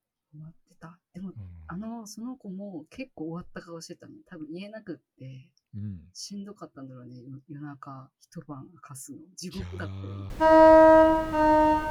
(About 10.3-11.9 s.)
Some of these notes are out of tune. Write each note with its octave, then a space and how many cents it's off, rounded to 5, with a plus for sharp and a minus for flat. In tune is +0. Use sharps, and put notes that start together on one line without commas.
D#4 +40
D#4 -20